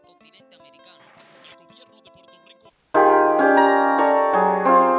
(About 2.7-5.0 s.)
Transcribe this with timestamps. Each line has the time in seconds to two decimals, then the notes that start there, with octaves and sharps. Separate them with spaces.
2.94 D#3 F4 G4 G#4
3.39 C#4 G4 D5
3.57 A#5
3.98 A4 D5 A#5 C#6
4.33 F#3 G#4
4.65 C4 F4